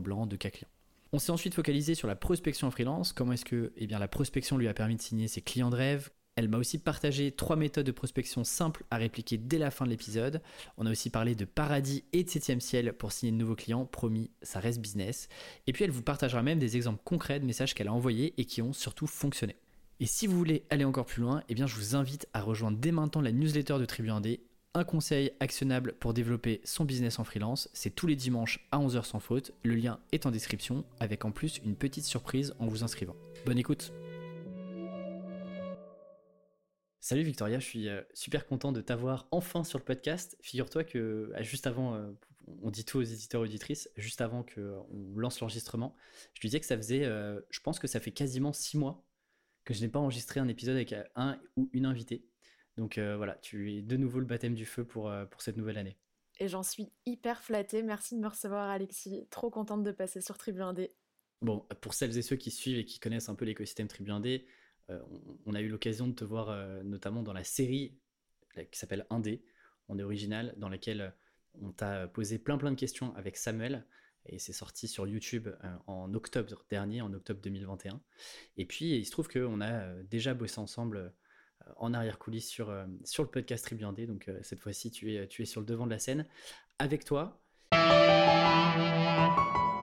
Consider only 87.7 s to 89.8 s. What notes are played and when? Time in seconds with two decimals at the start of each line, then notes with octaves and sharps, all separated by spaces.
87.72 E3 E5
87.90 D5
88.09 G5
88.27 G#5
88.46 B5
89.18 B5
89.37 C#6
89.55 B5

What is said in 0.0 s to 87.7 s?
blancs, de cas clients. On s'est ensuite focalisé sur la prospection en freelance, comment est-ce que eh bien, la prospection lui a permis de signer ses clients de rêve, elle m'a aussi partagé trois méthodes de prospection simples à répliquer dès la fin de l'épisode. On a aussi parlé de paradis et de septième ciel pour signer de nouveaux clients. Promis, ça reste business. Et puis elle vous partagera même des exemples concrets de messages qu'elle a envoyés et qui ont surtout fonctionné. Et si vous voulez aller encore plus loin, eh bien je vous invite à rejoindre dès maintenant la newsletter de Tribu 1D. Un conseil actionnable pour développer son business en freelance, c'est tous les dimanches à 11h sans faute. Le lien est en description avec en plus une petite surprise en vous inscrivant. Bonne écoute Salut Victoria, je suis euh, super content de t'avoir enfin sur le podcast. Figure-toi que euh, juste avant, euh, on dit tout aux éditeurs et auditrices, juste avant qu'on lance l'enregistrement, je lui disais que ça faisait, je pense que ça fait quasiment six mois que je n'ai pas enregistré un épisode avec un ou une invitée. Donc voilà, tu es de nouveau le baptême du feu pour, pour cette nouvelle année. Et j'en suis hyper flattée. Merci de me recevoir, Alexis. Trop contente de passer sur Tribu 1D. Bon, pour celles et ceux qui suivent et qui connaissent un peu l'écosystème Tribu 1D, euh, on, a eu l'occasion de te voir euh, notamment dans la série qui s'appelle Indé, on est original, dans laquelle euh, on t'a posé plein plein de questions avec Samuel et c'est sorti sur YouTube en octobre dernier, en octobre 2021. Et puis il se trouve qu'on a déjà bossé ensemble en arrière-coulisses sur, sur le podcast Tribu Indé, donc cette fois-ci tu es, tu es sur le devant de la scène. Avec toi,